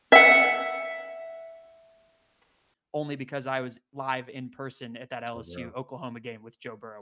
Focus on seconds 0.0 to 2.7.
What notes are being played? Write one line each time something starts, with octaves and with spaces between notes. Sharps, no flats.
E5 F#5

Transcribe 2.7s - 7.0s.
Only because I was live in person at that LSU Oklahoma game with Joe Burrow,